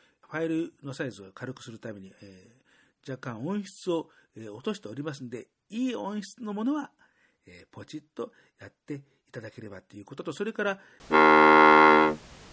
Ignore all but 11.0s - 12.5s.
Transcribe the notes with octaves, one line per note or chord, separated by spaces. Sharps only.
D#2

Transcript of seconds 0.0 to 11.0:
ファイルのサイズを軽くするために、えー、若干音質を、えー、落としておりますので、いい音質のものは、えー、ポチッとやっていただければということと、それから